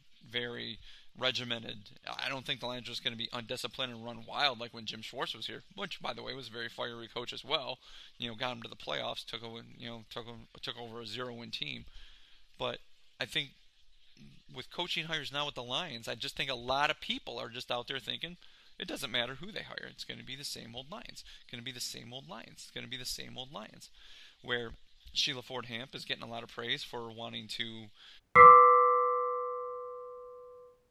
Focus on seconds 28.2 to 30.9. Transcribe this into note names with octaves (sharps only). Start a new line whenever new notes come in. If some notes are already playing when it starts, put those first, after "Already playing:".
B4 C6 D6 E6 B6 C7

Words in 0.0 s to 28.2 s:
very regimented. I don't think the Lions are just going to be undisciplined and run wild like when Jim Schwartz was here, which, by the way, was a very fiery coach as well. You know, got them to the playoffs, took over, you know, took took over a zero-win team. But I think with coaching hires now with the Lions, I just think a lot of people are just out there thinking it doesn't matter who they hire. It's going to be the same old Lions. It's going to be the same old Lions. It's going to be the same old Lions. Where Sheila Ford Hamp is getting a lot of praise for wanting to